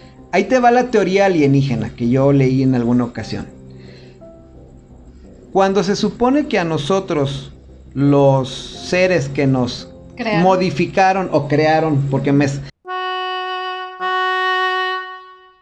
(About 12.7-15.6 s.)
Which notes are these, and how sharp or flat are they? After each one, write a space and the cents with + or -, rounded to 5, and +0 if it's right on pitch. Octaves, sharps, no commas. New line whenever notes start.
F#4 +0
F#4 +5